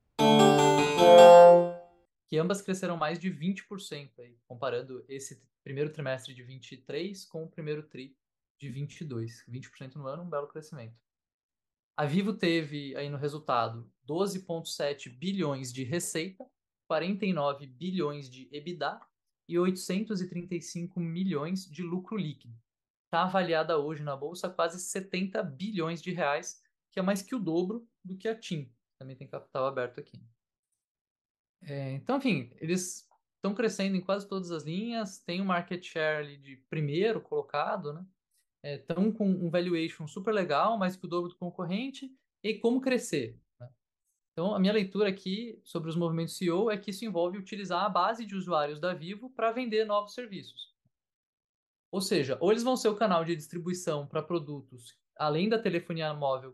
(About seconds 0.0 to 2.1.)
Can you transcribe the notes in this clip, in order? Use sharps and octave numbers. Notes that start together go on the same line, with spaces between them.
D3 A3
G4
D4
D3
F3 A3
G4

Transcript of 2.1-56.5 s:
que ambas cresceram mais de 20% aí, comparando esse primeiro trimestre de 23 com o primeiro tri de 22, 20% no ano, um belo crescimento. A Vivo teve aí no resultado 12,7 bilhões de receita, 49 bilhões de EBITDA e 835 milhões de lucro líquido. Está avaliada hoje na bolsa quase 70 bilhões de reais, que é mais que o dobro do que a TIM. Também tem capital aberto aqui. É, então, enfim, eles estão crescendo em quase todas as linhas, tem um market share de primeiro colocado, né? Estão é, com um valuation super legal, mais que o dobro do concorrente, e como crescer? Então, a minha leitura aqui sobre os movimentos CEO é que isso envolve utilizar a base de usuários da Vivo para vender novos serviços. Ou seja, ou eles vão ser o canal de distribuição para produtos além da telefonia móvel